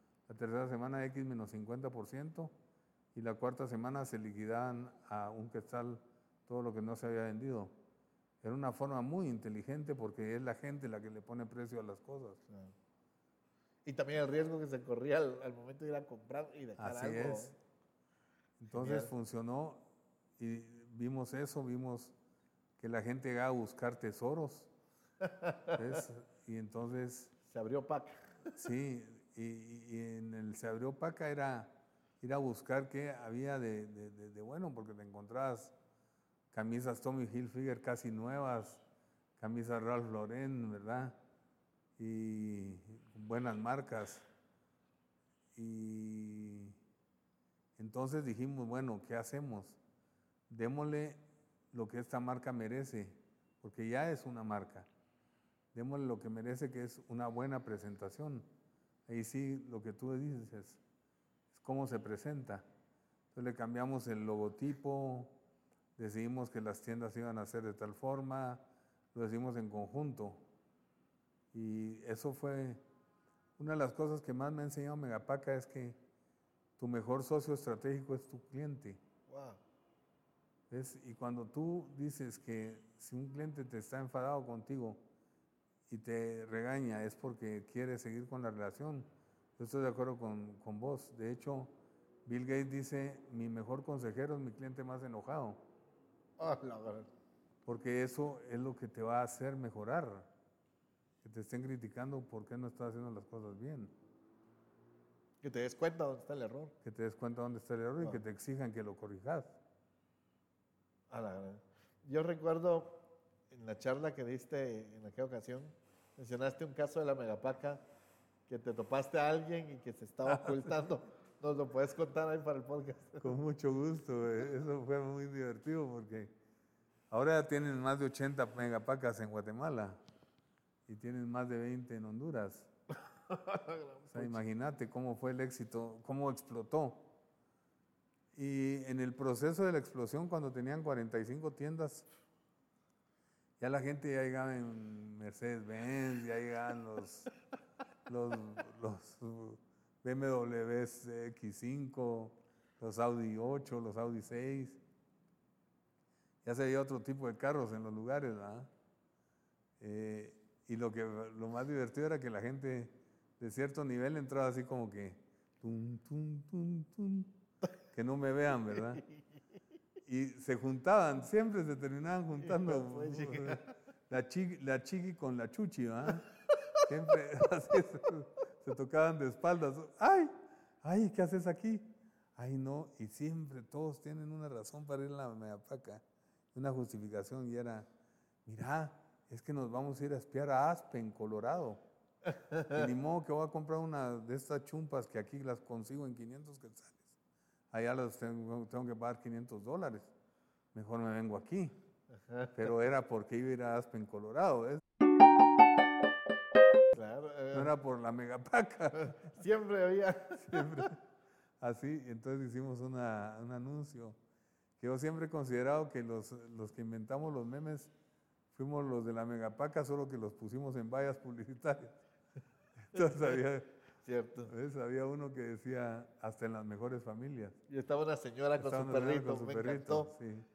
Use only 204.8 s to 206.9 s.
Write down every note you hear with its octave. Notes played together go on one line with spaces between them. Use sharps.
D4 F#4
G5 A#5
G5 A#5
F#5 A5
D5 F#5
D5
D5
C5 D#5
C5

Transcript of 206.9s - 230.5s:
Claro, No era por la megapaca. Siempre había. Siempre. Así, entonces hicimos una, un anuncio. Que yo siempre he considerado que los, los que inventamos los memes fuimos los de la megapaca, solo que los pusimos en vallas publicitarias. Entonces había, Cierto. había uno que decía, hasta en las mejores familias. Y estaba una señora con su perrito, me encantó.